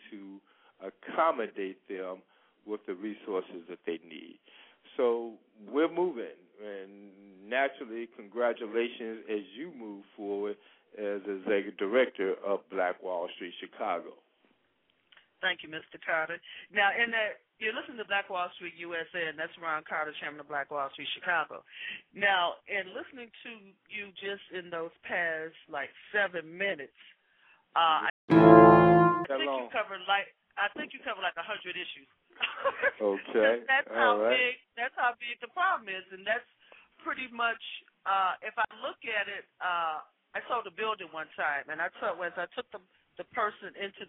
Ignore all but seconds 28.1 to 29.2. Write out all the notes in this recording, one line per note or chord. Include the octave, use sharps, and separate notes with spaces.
D2 A2 E3 F4